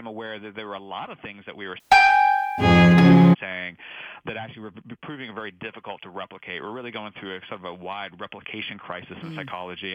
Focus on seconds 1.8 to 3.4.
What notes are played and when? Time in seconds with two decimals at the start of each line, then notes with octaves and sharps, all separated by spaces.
1.92 G5 G#5 G6
2.60 F2 G#2 G#4
2.98 C#3 F3 F#3 G#5